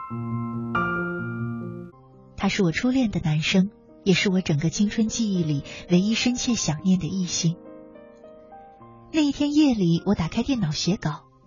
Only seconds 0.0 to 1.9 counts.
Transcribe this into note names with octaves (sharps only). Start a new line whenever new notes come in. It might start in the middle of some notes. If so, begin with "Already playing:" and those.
Already playing: C6 E6
A#2
A#2
A#2
F3 D6 F6
F3
A#2
A#2
F3